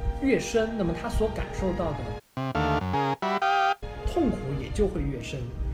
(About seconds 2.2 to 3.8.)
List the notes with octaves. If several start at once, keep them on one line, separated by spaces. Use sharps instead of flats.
C3
D#2 D3 A3 F5
F#2
C#3 G#4 A#4
G3 F#4 E5 B5
G4 F5 G5 D#6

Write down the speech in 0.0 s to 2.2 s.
越深，那么他所感受到的